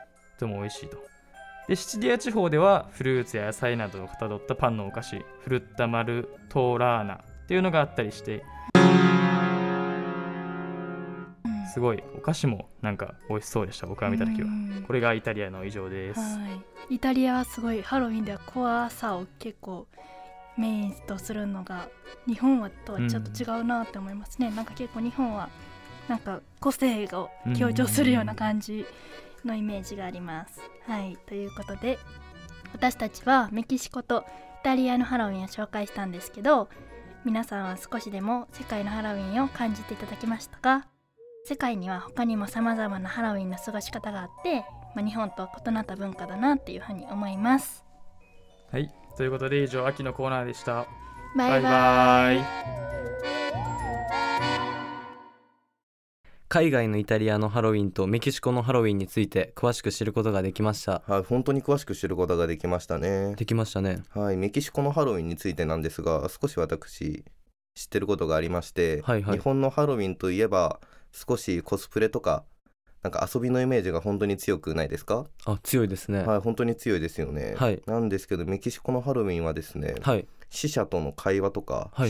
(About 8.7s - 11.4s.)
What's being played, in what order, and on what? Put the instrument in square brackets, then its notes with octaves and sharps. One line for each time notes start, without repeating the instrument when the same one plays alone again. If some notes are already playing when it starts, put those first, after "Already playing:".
[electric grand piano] C#3 F3 F#3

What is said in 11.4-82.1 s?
すごいお菓子もなんか美味しそうでした僕が見た時は。うん。これがイタリアの異常です。はい、イタリアはすごいハロウィンでは怖さを結構メインとするのが日本はとはちょっと違うなって思いますね、なんか結構日本はなんか個性を強調するような感じのイメージがあります。はい。ということで私たちはメキシコとイタリアのハロウィンを紹介したんですけど皆さんは少しでも世界のハロウィンを感じていただけましたか？世界には他にも様々なハロウィンの過ごし方があって、まあ、日本と異なった文化だなっていうふうに思います。はい。ということで以上秋のコーナーでした。バイバイ。バイバイ海外のイタリアのハロウィンとメキシコのハロウィンについて詳しく知ることができました。はい本当に詳しく知ることができましたね。できましたね。はいメキシコのハロウィンについてなんですが少し私知ってることがありまして、はいはい。日本のハロウィンといえば少しコスプレとかなんか遊びのイメージが本当に強くないですか？あ強いですね。はい本当に強いですよね、はい。なんですけどメキシコのハロウィンはですね、はい。死者との会話とか、はいはい。